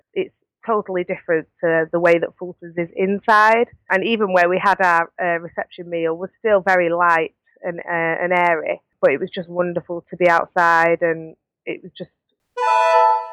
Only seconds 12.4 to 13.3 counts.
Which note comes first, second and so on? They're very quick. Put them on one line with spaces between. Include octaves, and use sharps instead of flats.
B4 A5 E5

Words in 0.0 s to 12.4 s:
It's totally different to the way that Fulton's is inside. And even where we had our uh, reception meal was still very light and, uh, and airy, but it was just wonderful to be outside and it was just